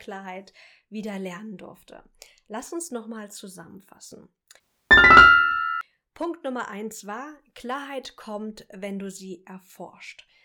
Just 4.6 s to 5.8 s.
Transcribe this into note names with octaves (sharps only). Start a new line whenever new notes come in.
A6
F6
B6
E6
F6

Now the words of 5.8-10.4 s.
Punkt Nummer eins war, Klarheit kommt, wenn du sie erforscht.